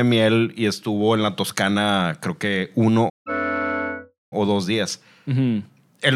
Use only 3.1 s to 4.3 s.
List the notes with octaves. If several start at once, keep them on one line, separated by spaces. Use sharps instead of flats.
F2 A3 D4 B4 C#5 E6